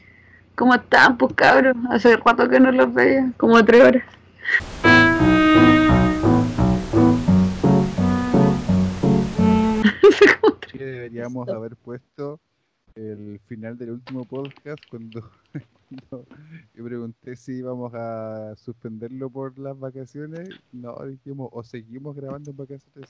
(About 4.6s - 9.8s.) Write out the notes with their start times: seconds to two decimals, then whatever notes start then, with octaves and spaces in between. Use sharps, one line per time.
4.84 A2 E3 B3 E4
5.18 B1 D#4
5.54 A2 E3 B3
5.89 B1
6.23 A2 E3 B3
6.58 B1
6.93 A2 E3 B3
7.28 F#2
7.64 C#3 F#3 A3
7.98 F#2 B3
8.33 C#3 F#3 A3
8.68 F#2
9.03 C#3 F#3 A3
9.37 F#2 A3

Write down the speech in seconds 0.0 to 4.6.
¿Cómo están, pues cabros? Hace rato que no los veía. Como 3 horas.